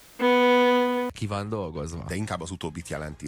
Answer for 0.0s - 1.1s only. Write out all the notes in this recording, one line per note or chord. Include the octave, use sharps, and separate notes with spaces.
B3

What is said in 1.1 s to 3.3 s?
ki van dolgozva. De inkább az utóbbit jelenti